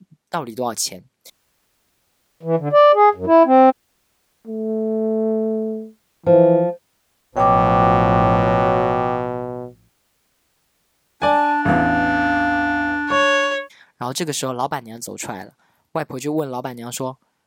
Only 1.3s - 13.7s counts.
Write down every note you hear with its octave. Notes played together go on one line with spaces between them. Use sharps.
E3
D3
D5
G#4
F#2
E4
C4
A3
E3 F3
A1 B2 F3 F#3 G5 D6
D4 D5 G#5 A5
A1 E2 F5
C#5 C#6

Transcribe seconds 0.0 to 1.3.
到底多少钱。